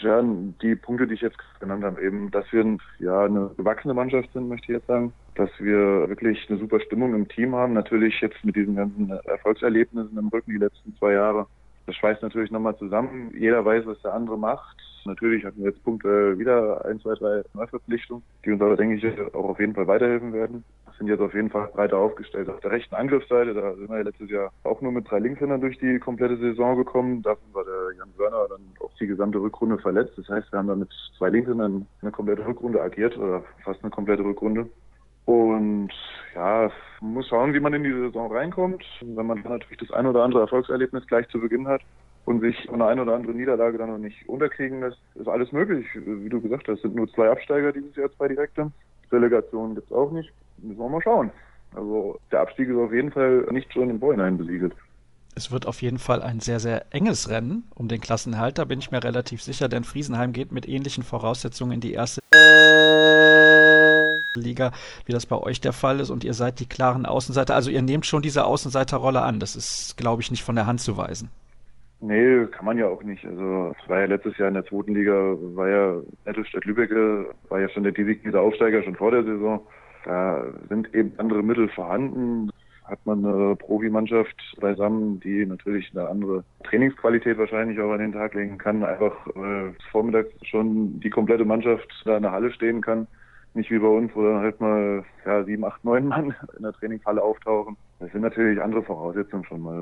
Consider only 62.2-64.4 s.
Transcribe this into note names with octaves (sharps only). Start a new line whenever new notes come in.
D#3 G#6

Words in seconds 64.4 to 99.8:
Liga, wie das bei euch der Fall ist. Und ihr seid die klaren Außenseiter. Also ihr nehmt schon diese Außenseiterrolle an. Das ist, glaube ich, nicht von der Hand zu weisen. Nee, kann man ja auch nicht. Also es war ja letztes Jahr in der zweiten Liga, war ja Nettelstadt Lübecke, war ja schon der designierte Aufsteiger schon vor der Saison. Da sind eben andere Mittel vorhanden hat man eine Profimannschaft beisammen, die natürlich eine andere Trainingsqualität wahrscheinlich auch an den Tag legen kann. Einfach äh, vormittags schon die komplette Mannschaft da in der Halle stehen kann. Nicht wie bei uns, wo dann halt mal ja, sieben, acht, neun Mann in der Trainingshalle auftauchen. Das sind natürlich andere Voraussetzungen schon mal.